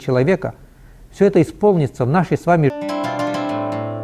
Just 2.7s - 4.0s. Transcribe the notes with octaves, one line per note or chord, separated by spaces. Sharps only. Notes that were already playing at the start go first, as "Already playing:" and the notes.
Already playing: D4
G3
C4 E4
B2 D4 F4
D4 F4
G3
C4 E4
A2
A2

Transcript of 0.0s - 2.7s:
человека, все это исполнится в нашей с вами